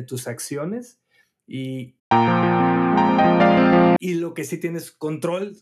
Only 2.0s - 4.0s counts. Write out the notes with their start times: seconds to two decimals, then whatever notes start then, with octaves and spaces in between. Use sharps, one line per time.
2.11 A#2 G5 A#5
2.28 F3
2.43 F3
2.60 C4
2.76 C4
2.93 G#3 G5 A#5
3.09 C4
3.18 D#5 G5
3.24 F3
3.40 G#3 D5 F5
3.57 C4
3.73 F3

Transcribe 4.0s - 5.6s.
y, lo que sí tienes control